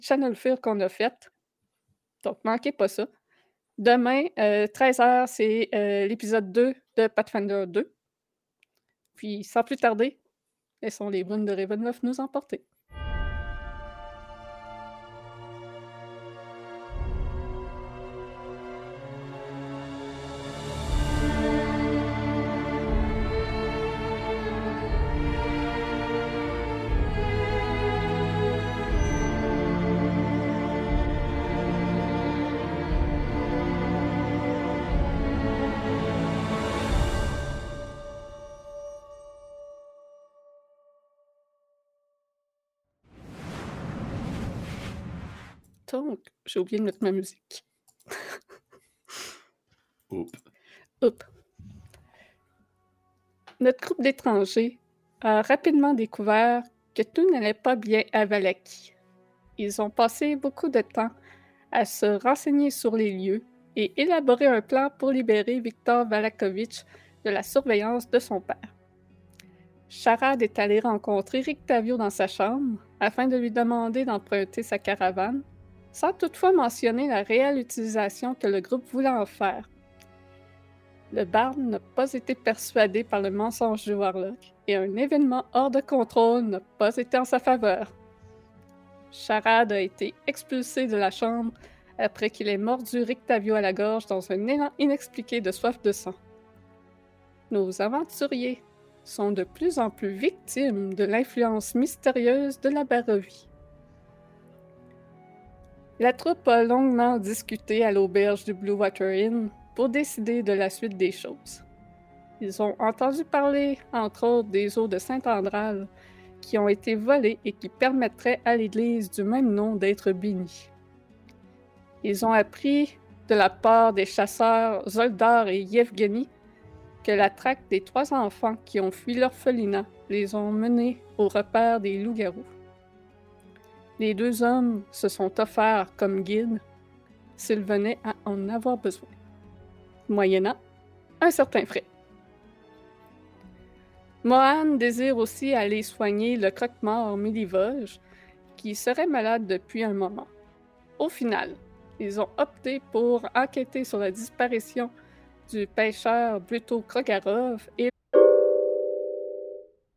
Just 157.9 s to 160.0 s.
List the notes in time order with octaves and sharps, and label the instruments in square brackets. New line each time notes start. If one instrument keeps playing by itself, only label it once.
[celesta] E4 G4 G#4 B4 C5 D5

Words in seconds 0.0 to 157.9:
Channel Fear qu'on a fait. Donc, manquez pas ça. Demain, 13h, euh, c'est euh, l'épisode 2 de Pathfinder 2. Puis, sans plus tarder, laissons les brunes de Ravenloft nous emporter. J'ai oublié de mettre ma musique. Oups. Oups. Notre groupe d'étrangers a rapidement découvert que tout n'allait pas bien à Valaki. Ils ont passé beaucoup de temps à se renseigner sur les lieux et élaborer un plan pour libérer Viktor Valakovitch de la surveillance de son père. Charade est allé rencontrer Rictavio dans sa chambre afin de lui demander d'emprunter sa caravane sans toutefois mentionner la réelle utilisation que le groupe voulait en faire. Le barde n'a pas été persuadé par le mensonge du Warlock et un événement hors de contrôle n'a pas été en sa faveur. Charade a été expulsé de la chambre après qu'il ait mordu Rictavio à la gorge dans un élan inexpliqué de soif de sang. Nos aventuriers sont de plus en plus victimes de l'influence mystérieuse de la Barovie. La troupe a longuement discuté à l'auberge du Blue Water Inn pour décider de la suite des choses. Ils ont entendu parler, entre autres, des eaux de Saint-Andral qui ont été volées et qui permettraient à l'église du même nom d'être bénie. Ils ont appris de la part des chasseurs Zoldar et Yevgeny que la traque des trois enfants qui ont fui l'orphelinat les ont menés au repère des loups-garous. Les deux hommes se sont offerts comme guides s'ils venaient à en avoir besoin, moyennant un certain frais. Mohan désire aussi aller soigner le croque-mort Milivoge, qui serait malade depuis un moment. Au final, ils ont opté pour enquêter sur la disparition du pêcheur Bruto Krogarov et